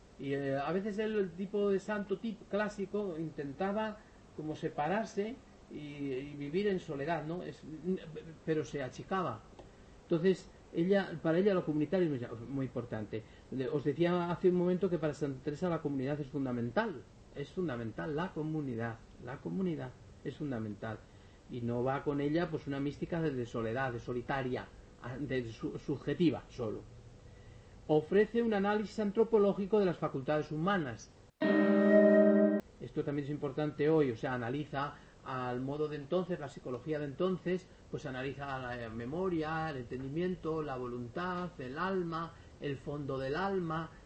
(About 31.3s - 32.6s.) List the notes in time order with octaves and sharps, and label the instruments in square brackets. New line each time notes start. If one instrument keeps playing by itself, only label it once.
[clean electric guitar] G3 G#3 D#4 [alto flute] D#5